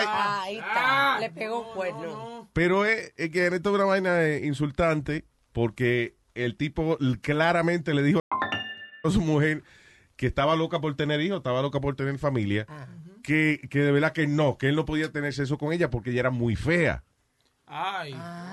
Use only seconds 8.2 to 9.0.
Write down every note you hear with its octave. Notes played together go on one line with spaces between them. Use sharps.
C6
A6
F7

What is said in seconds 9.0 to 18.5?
a su mujer que estaba loca por tener hijos, estaba loca por tener familia, que, que de verdad que no, que él no podía tener sexo con ella porque ella era muy fea. Ay.